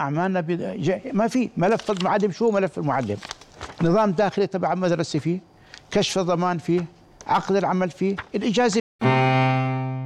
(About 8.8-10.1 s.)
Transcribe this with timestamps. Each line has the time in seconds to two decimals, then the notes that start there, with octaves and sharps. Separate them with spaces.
9.01 C3